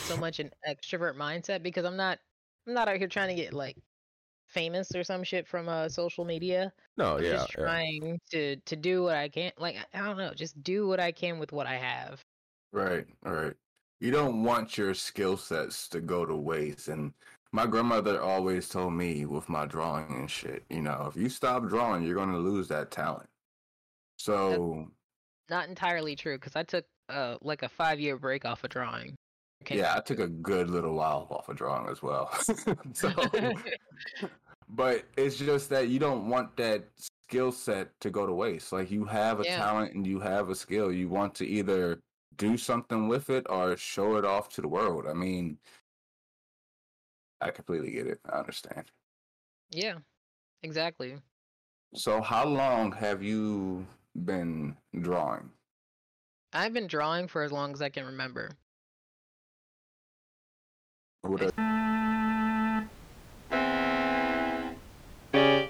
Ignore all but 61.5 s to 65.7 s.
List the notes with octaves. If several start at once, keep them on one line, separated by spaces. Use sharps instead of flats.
A3
E2 E3 C4
C#3 C#4 G4 D5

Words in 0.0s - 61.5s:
so much an extrovert mindset because I'm not I'm not out here trying to get like famous or some shit from uh social media. no I'm yeah, just yeah. trying to to do what I can. Like I don't know, just do what I can with what I have. Right, right. You don't want your skill sets to go to waste. And my grandmother always told me with my drawing and shit, you know, if you stop drawing, you're going to lose that talent. So, Not entirely true because I took uh like a five year break off of drawing. Okay. yeah, I took a good little while off of drawing as well. so, but it's just that you don't want that skill set to go to waste. Like you have a Yeah. talent and you have a skill. You want to either do something with it or show it off to the world. I mean, I completely get it. I understand. yeah. Exactly. So, how long have you been drawing? I've been drawing for as long as I can remember. What I are